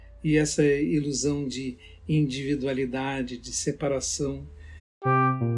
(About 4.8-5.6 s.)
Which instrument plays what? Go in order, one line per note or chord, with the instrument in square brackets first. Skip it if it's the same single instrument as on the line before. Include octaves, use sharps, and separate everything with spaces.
[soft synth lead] C3 [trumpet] G4
[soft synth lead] A#2